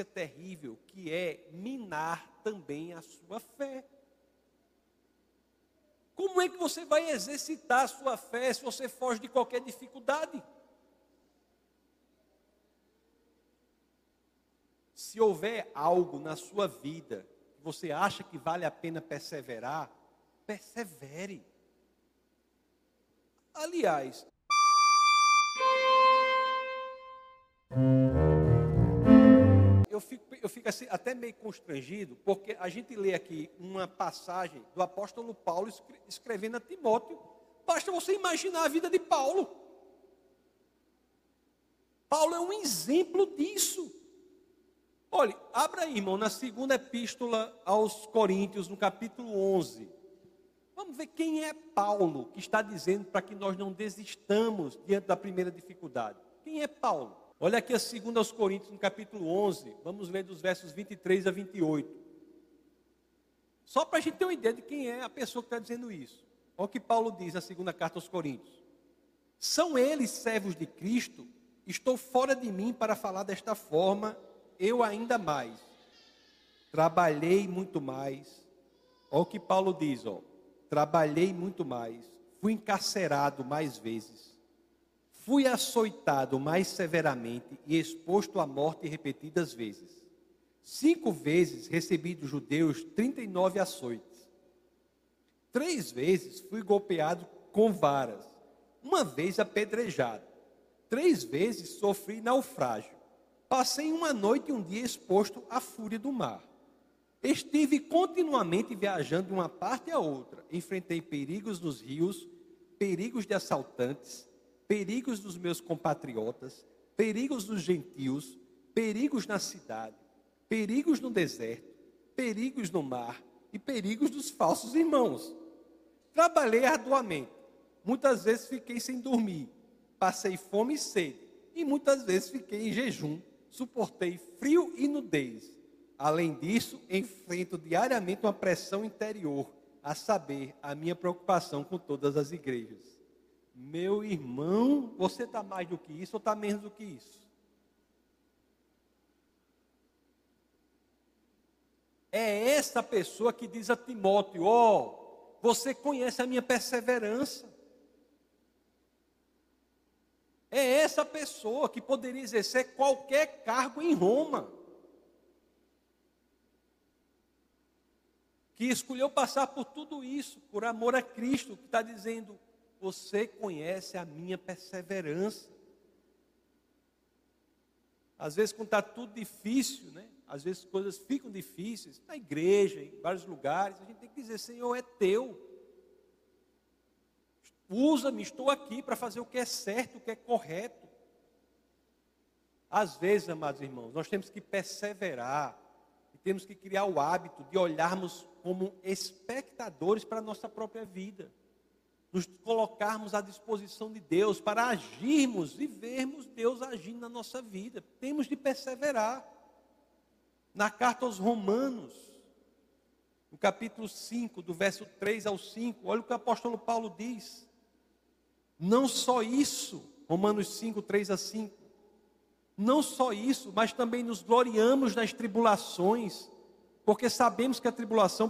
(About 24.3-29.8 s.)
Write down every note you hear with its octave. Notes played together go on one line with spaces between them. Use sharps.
D6
C5 C6
C3
D#2
A#2
A#1
A3 C4
G2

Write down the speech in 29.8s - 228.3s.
eu fico, eu fico assim, até meio constrangido, porque a gente lê aqui uma passagem do apóstolo Paulo escrevendo a Timóteo. Basta você imaginar a vida de Paulo. Paulo é um exemplo disso. Olha, abra aí, irmão, na segunda epístola aos Coríntios, no capítulo 11. Vamos ver quem é Paulo que está dizendo para que nós não desistamos diante da primeira dificuldade. Quem é Paulo? Olha aqui a segunda aos Coríntios, no capítulo 11. Vamos ler dos versos 23 a 28. Só para a gente ter uma ideia de quem é a pessoa que está dizendo isso. Olha o que Paulo diz na segunda carta aos Coríntios. São eles servos de Cristo Estou fora de mim para falar desta forma, eu ainda mais. Trabalhei muito mais. Olha o que Paulo diz, ó. trabalhei muito mais, fui encarcerado mais vezes, fui açoitado mais severamente e exposto à morte repetidas vezes. Cinco vezes recebi dos judeus 39 açoites. Três vezes fui golpeado com varas, uma vez apedrejado. Três vezes sofri naufrágio. Passei uma noite e um dia exposto à fúria do mar. Estive continuamente viajando de uma parte a outra. Enfrentei perigos nos rios, perigos de assaltantes, perigos dos meus compatriotas, perigos dos gentios, perigos na cidade, perigos no deserto, perigos no mar e perigos dos falsos irmãos. Trabalhei arduamente. Muitas vezes fiquei sem dormir. Passei fome e sede. E muitas vezes fiquei em jejum. Suportei frio e nudez Além disso, enfrento diariamente uma pressão interior, a saber, a minha preocupação com todas as igrejas. Meu irmão, você está mais do que isso ou está menos do que isso? É essa pessoa que diz a Timóteo: Ó, oh, você conhece a minha perseverança. É essa pessoa que poderia exercer qualquer cargo em Roma. que escolheu passar por tudo isso, por amor a Cristo, que está dizendo: Você conhece a minha perseverança. Às vezes, quando está tudo difícil, né? às vezes coisas ficam difíceis, na igreja, em vários lugares, a gente tem que dizer: Senhor, é teu. Usa-me, estou aqui para fazer o que é certo, o que é correto. Às vezes, amados irmãos, nós temos que perseverar e temos que criar o hábito de olharmos como espectadores para a nossa própria vida. Nos colocarmos à disposição de Deus para agirmos e vermos Deus agindo na nossa vida. Temos de perseverar. Na carta aos Romanos, no capítulo 5, do verso 3 ao 5, olha o que o apóstolo Paulo diz. Não só isso, Romanos 5, 3 a 5. Não só isso, mas também nos gloriamos nas tribulações porque sabemos que a tribulação